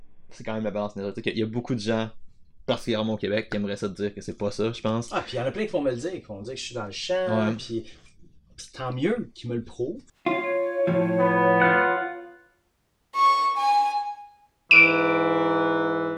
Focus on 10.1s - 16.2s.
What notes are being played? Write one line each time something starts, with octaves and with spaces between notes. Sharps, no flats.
F4 C#5
A2 F3
B3
F4 F#5
C#6
G#5
G#2 E3 D7